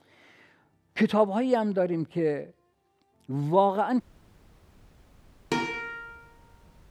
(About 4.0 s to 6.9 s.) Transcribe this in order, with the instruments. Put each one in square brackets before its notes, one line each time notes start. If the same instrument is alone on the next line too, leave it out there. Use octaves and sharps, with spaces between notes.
[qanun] A#4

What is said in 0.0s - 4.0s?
کتاب هایی هم داریم که واقعا